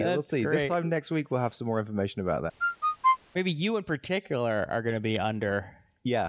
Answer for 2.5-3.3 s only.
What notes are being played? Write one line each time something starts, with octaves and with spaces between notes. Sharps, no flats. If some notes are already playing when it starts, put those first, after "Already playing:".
F6
D#6
C6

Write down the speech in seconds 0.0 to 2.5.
we'll That's see. This time next week we'll have some more information about that.